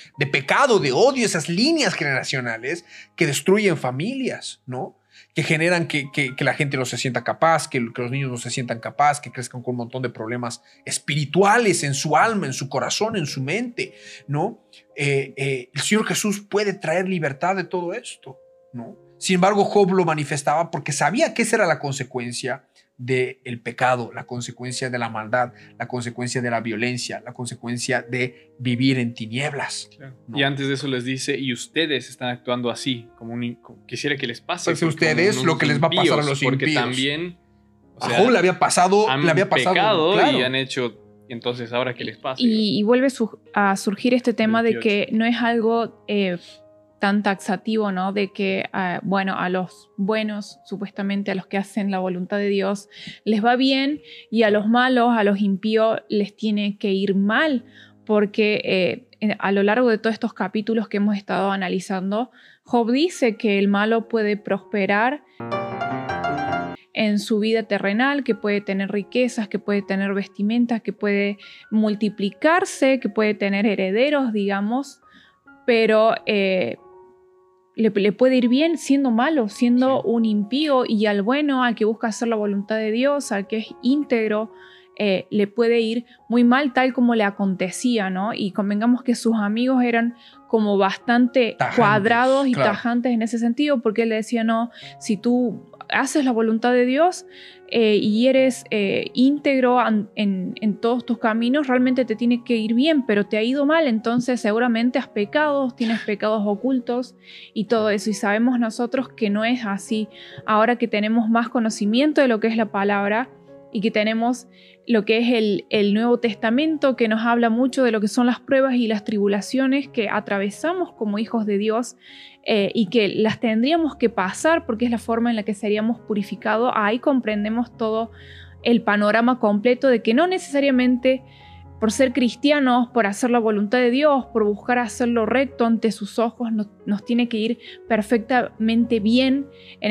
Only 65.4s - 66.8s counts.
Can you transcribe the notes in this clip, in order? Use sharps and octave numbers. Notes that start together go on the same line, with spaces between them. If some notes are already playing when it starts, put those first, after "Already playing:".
Already playing: A#2
C2 D5
C2
F5
C3
F2 G5
F5
D3
G5
F2 F5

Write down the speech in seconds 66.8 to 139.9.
en su vida terrenal, que puede tener riquezas, que puede tener vestimentas, que puede multiplicarse, que puede tener herederos, digamos, pero eh, le, le puede ir bien siendo malo, siendo Sí. un impío y al bueno, al que busca hacer la voluntad de Dios, al que es íntegro, eh, le puede ir muy mal tal como le acontecía, ¿no? Y convengamos que sus amigos eran como bastante Tajantes, cuadrados y claro. tajantes en ese sentido, porque él le decía, no, si tú haces la voluntad de Dios eh, y eres eh, íntegro en todos tus caminos, realmente te tiene que ir bien, pero te ha ido mal, entonces seguramente has pecado, tienes pecados ocultos y todo eso. Y sabemos nosotros que no es así. Ahora que tenemos más conocimiento de lo que es la palabra y que tenemos lo que es el, el Nuevo Testamento, que nos habla mucho de lo que son las pruebas y las tribulaciones que atravesamos como hijos de Dios eh, y que las tendríamos que pasar porque es la forma en la que seríamos purificados. Ahí comprendemos todo el panorama completo de que no necesariamente por ser cristianos, por hacer la voluntad de Dios, por buscar hacerlo recto ante sus ojos, nos, nos tiene que ir perfectamente bien en